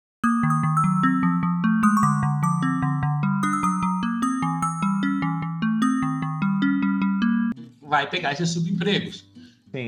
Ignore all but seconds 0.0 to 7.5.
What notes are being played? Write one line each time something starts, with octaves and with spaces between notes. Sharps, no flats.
A#3 D#6
D#3
D#6
D#3
E6
F#3
C4
F3
F3
A3
G#3 D#6
C#6
D3 D6
D3
F3 D6
C4
D3
D3
G3
D4 D#6
E6
F#3 D#6
F#3
A#3
C4 D#6
E3
E3 E6
G3
C#4
E3
E3
A3
C4 D#6
D#3
D#3
G3
C#4
G3
G3
A#3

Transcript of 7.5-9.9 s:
vai pegar esses subempregos. Sim.